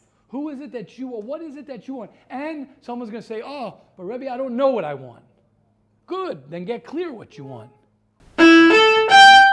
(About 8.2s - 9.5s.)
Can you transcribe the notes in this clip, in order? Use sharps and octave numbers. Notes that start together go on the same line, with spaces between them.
E4
A4
G5